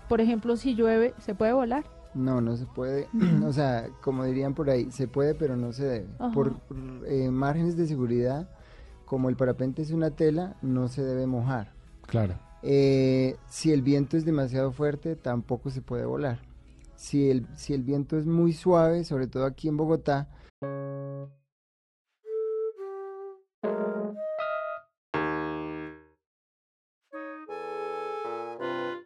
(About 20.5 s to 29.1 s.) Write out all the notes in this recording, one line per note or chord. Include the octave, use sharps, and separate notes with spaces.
C#3 C#5
A4
G4
F#3 G#3 A3 A#4
D#5
E5 D#6 F6
D#2
D#4 C#5
E2 G#4 A4 G#5
A#2
G2 C3 F4 B4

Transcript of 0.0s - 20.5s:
Por ejemplo, si llueve, ¿se puede volar? No, no se puede. o sea, como dirían por ahí, se puede, pero no se debe. Ajá. Por por, eh, márgenes de seguridad, como el parapente es una tela, no se debe mojar. Claro. Eh, si el viento es demasiado fuerte, tampoco se puede volar. Si el, si el viento es muy suave, sobre todo aquí en Bogotá,